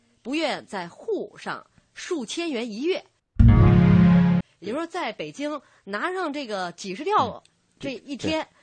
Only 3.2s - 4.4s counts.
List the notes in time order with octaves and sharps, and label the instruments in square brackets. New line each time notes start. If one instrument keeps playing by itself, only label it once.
[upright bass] A#2
[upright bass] G#2 [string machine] C#3 F3 G#3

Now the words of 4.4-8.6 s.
也就是说，在北京拿上这个几十吊这一天，